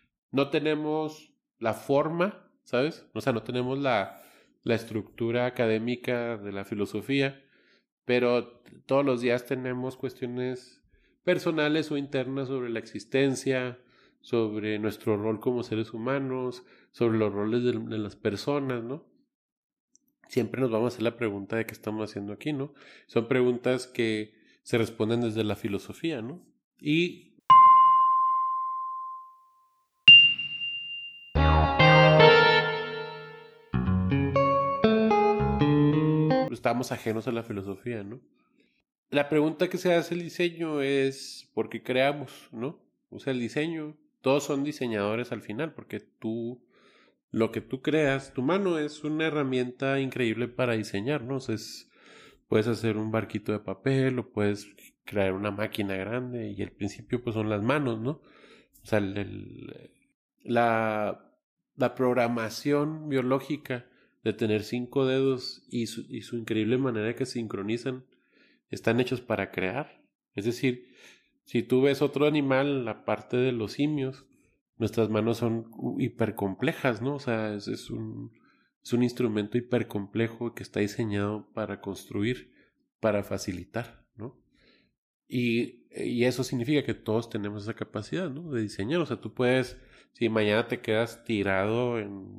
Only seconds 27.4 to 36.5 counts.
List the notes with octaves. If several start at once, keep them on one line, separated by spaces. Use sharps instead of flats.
C6
F7
D#2 C#4
D#3 G4 C5 F7
B3 A4 A#4 A6
B1
F#2
C#3
C#5
A3
G#4
C#2
D3
D#3
C4